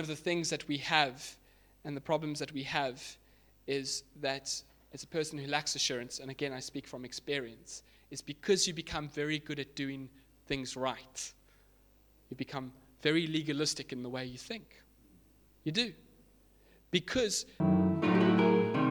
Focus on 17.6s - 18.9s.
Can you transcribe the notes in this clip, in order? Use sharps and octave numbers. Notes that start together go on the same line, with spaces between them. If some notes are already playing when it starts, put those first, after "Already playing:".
Already playing: F#2 D#3 F#3 A3 E4
A2 F#3 A3 D#4 F4
G4
E4 F#4
G#4 A#4
C3 D#3 G3